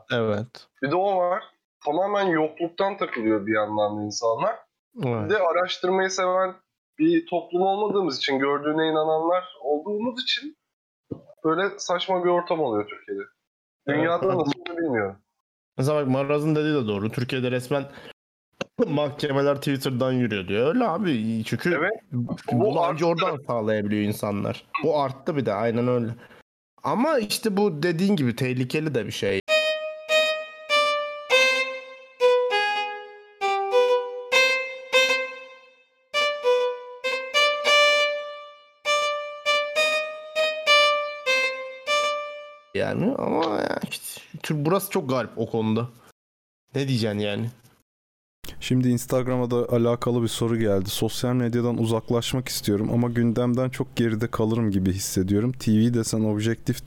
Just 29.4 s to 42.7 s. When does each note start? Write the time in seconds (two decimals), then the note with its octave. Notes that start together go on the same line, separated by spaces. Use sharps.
29.48 D#5
30.09 D#5
30.69 D5
31.30 C5
32.20 B4
32.50 G#4
33.41 G4
33.72 B4
34.32 C5
34.93 C5
36.14 D5
36.43 B4
37.04 C5
37.34 D5
37.65 D5
38.85 D5
39.46 D5
39.76 D#5
40.36 D#5
40.67 D5
41.26 C5
41.87 D5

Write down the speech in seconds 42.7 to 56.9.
yani. Ama işte, burası çok garip o konuda. Ne diyeceksin yani? Şimdi Instagram'a da alakalı bir soru geldi. Sosyal medyadan uzaklaşmak istiyorum ama gündemden çok geride kalırım gibi hissediyorum. TV desen objektif